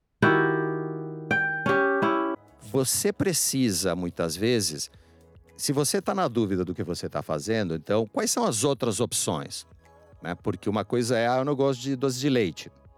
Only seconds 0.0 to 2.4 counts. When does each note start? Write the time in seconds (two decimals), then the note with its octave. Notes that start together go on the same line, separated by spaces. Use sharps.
0.22 D#3 E4 F#4 G4
1.31 G5
1.66 C#4 G4
2.02 C#4 E4